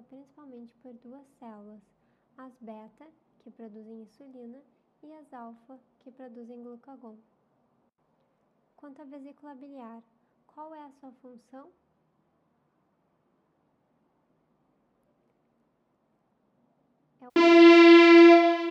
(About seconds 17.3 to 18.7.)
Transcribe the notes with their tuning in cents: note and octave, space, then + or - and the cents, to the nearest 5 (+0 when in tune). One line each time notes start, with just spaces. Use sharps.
E4 +45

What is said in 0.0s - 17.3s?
principalmente por duas células, as beta, que produzem insulina, e as alfa, que produzem glucagon. Quanto à vesícula biliar, qual é a sua função? É